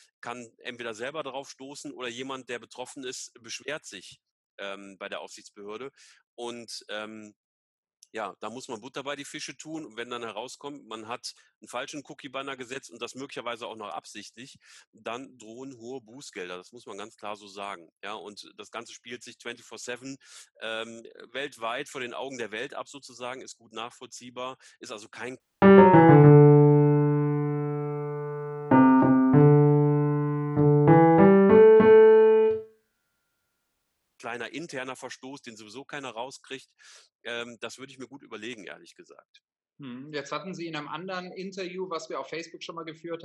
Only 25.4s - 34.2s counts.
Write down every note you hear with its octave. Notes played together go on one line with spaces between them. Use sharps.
G3
F#3
E3
D3
D3
C3
C3
D3
D3
E3
G3
A3
A3